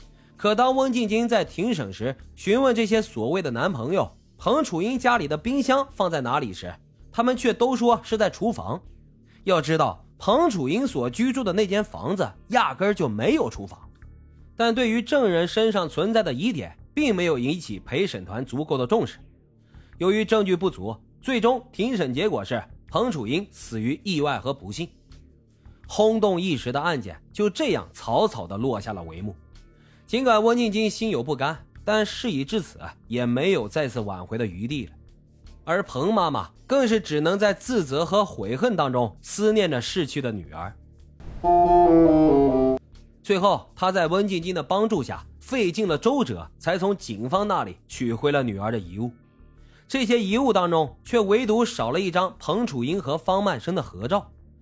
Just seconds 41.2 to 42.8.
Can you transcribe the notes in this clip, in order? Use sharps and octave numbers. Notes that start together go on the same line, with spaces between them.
F3
F3
E3
D#3
C#3
C3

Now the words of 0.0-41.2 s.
可当温静晶在庭审时询问这些所谓的男朋友彭楚英家里的冰箱放在哪里时，他们却都说是在厨房。要知道。彭楚英所居住的那间房子压根就没有厨房，但对于证人身上存在的疑点，并没有引起陪审团足够的重视。由于证据不足，最终庭审结果是彭楚英死于意外和不幸。轰动一时的案件就这样草草的落下了帷幕。尽管温静晶心有不甘，但事已至此，也没有再次挽回的余地了。而彭妈妈更是只能在自责和悔恨当中思念着逝去的女儿。